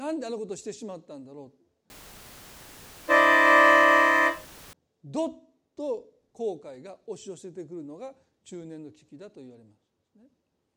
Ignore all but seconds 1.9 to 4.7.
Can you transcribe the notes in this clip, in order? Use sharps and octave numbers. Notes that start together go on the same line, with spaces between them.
D4 E4 C5 D5 D#5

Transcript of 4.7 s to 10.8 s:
どっと後悔が押し寄せてくるのが中年の危機だと言われます、ね、